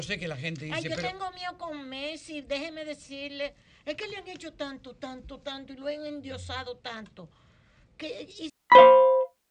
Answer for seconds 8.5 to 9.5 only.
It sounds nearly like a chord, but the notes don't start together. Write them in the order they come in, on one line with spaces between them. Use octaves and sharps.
B5 C5 F5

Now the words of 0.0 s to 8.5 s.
sé que la gente dice, Ay, yo pero... tengo miedo con Messi, déjeme decirle, es que le han hecho tanto, tanto, tanto y lo han endiosado tanto. Que, y